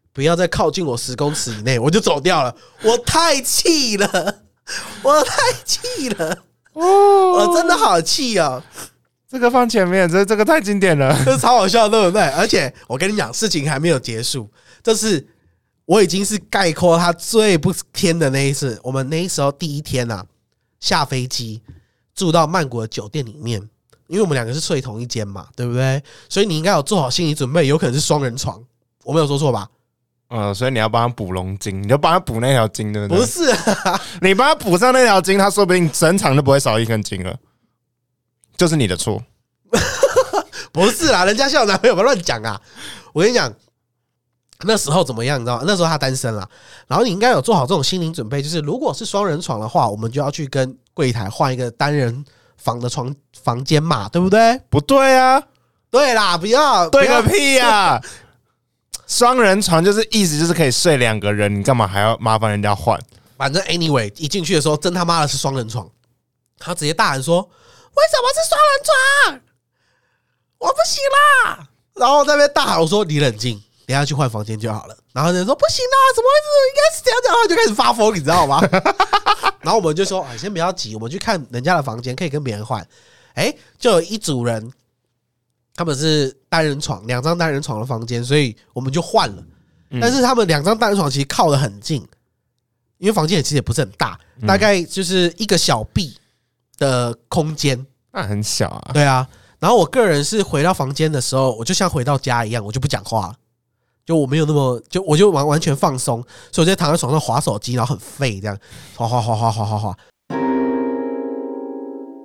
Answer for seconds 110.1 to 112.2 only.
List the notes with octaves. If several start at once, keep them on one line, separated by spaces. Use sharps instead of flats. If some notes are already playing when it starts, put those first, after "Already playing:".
C4 C#4 E4 G4 G#4 A#4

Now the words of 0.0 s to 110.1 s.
不要再靠近我十公尺以内！”我就走掉了。我太气了，我太气了，哦，我真的好气哦！这个放前面，这这个太经典了。这超好笑，对不对？而且我跟你讲，事情还没有结束，这是我已经是概括他最不天的那一次。我们那时候第一天啊，下飞机住到曼谷的酒店里面，因为我们两个是睡同一间嘛，对不对？所以你应该有做好心理准备，有可能是双人床。我没有说错吧？嗯，所以你要帮他补龙筋，你就帮他补那条筋，对不对？不是、啊，你帮他补上那条筋，他说不定整场都不会少一根筋了，就是你的错。不是啦，人家现在有男朋友，不要乱讲啊！我跟你讲，那时候怎么样，你知道吗？那时候他单身了，然后你应该有做好这种心理准备，就是如果是双人床的话，我们就要去跟柜台换一个单人房的床房间嘛，对不对？不对啊，对啦，不要对个屁呀、双人床就是意思就是可以睡两个人，你干嘛还要麻烦人家换？反正 anyway，一进去的时候，真他妈的是双人床，他直接大喊说：“为什么是双人床？我不行啦！”然后在那边大喊我说：“你冷静，等下去换房间就好了。”然后人说：“不行啦，怎么会是应该是这样讲？”然后就开始发疯，你知道吗？然后我们就说：“啊，先不要急，我们去看人家的房间，可以跟别人换。”哎，就有一组人，他们是单人床，两张单人床的房间，所以我们就换了。嗯但是他们两张单人床其实靠得很近，因为房间也其实也不是很大，嗯大概就是一个小臂的空间。那很小啊。对啊，然后我个人是回到房间的时候，我就像回到家一样，我就不讲话了，就我没有那么就我就完完全放松，所以我就躺在床上划手机，然后很废这样，划划划划划划划。